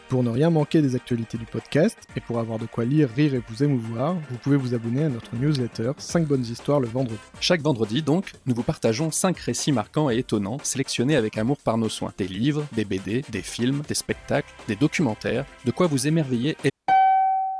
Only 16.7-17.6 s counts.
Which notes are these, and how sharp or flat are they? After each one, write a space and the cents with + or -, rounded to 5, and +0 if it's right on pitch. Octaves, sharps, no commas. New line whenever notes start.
G5 -40